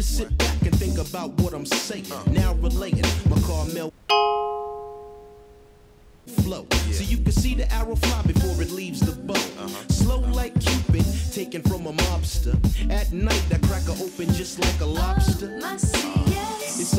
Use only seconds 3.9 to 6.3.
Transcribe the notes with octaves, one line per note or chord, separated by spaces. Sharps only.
G#4 F5 G#5 C6